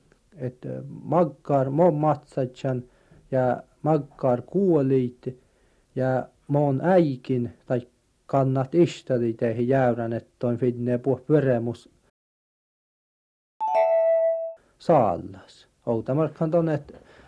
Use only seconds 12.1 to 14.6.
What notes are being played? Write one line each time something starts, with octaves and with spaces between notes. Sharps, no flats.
A5
F#5
E5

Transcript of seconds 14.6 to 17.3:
saallas. Outamarkhan on, että